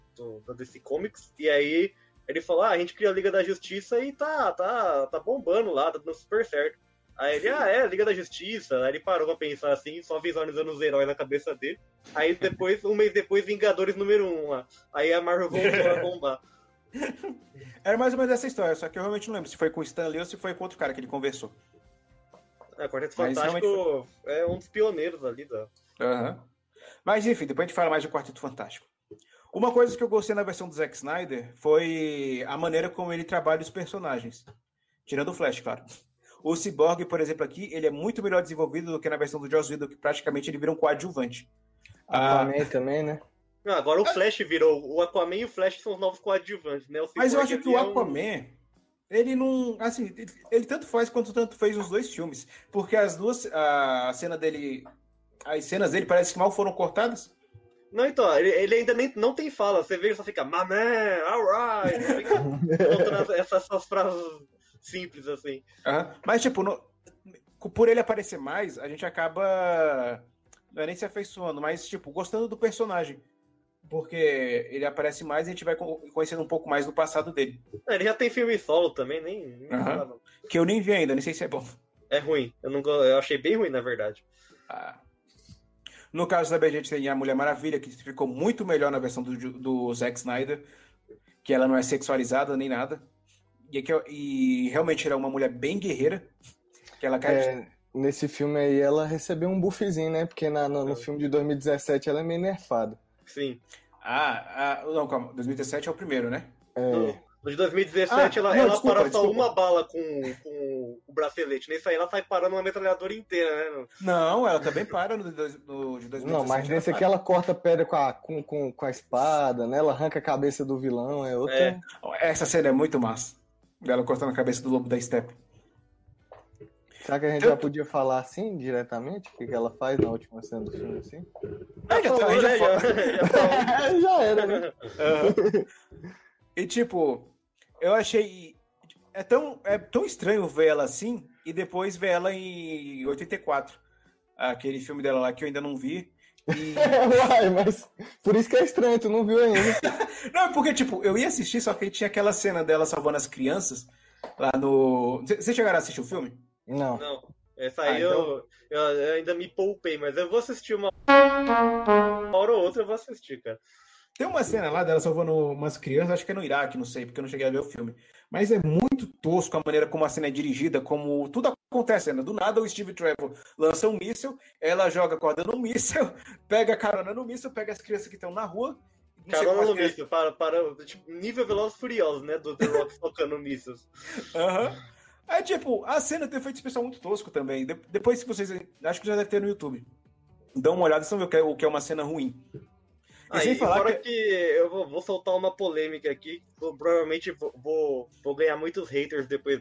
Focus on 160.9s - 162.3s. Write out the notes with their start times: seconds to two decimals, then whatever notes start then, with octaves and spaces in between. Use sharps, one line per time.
161.09 C#4
161.48 A#3
161.87 G#3